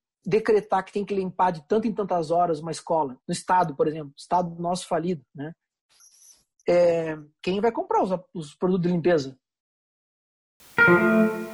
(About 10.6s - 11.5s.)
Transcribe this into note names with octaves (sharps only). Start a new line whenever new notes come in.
A#4
F3
A3